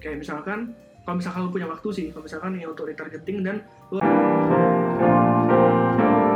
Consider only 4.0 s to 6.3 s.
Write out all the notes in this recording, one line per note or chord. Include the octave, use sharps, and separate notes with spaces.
E3 G3 A#3 D4
C3 F3 A#3
A#2 F3 A3 D4 F4
A#2 F3 C4 G4 A#4
A2 G3 A#3 D4 A4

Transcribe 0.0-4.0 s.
kayak misalkan kalau misalkan lu punya waktu sih kalau misalkan yang untuk retargeting dan lu